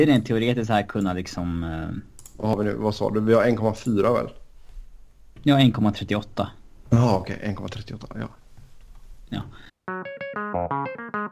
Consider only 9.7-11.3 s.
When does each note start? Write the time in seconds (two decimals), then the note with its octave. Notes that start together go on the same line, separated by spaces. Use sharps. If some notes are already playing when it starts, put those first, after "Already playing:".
9.88 F#3
10.05 C#5
10.21 C#5
10.36 G#3
10.54 F2
10.71 C#3
10.86 C5
10.98 A#3
11.14 G#3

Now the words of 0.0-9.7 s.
ju rent teoretiskt här kunna liksom... eh, Vad har vi nu? Vad sa du? Vi har 1,4 väl? Ja, 1,38. Jaha, okej. 1,38. Ja.